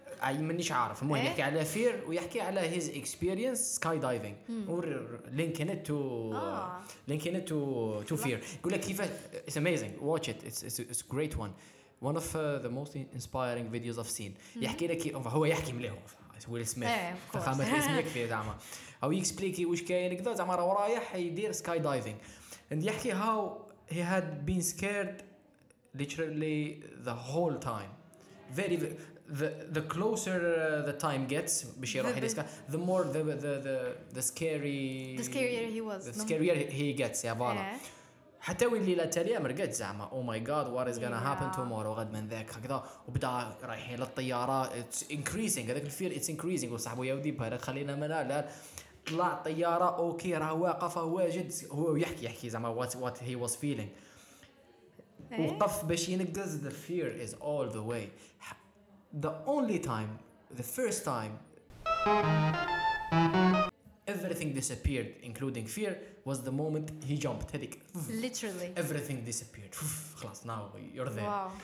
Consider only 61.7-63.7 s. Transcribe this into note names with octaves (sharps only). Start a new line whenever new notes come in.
E5
G#3
D#3
F4
A5
E3
F#3
D#5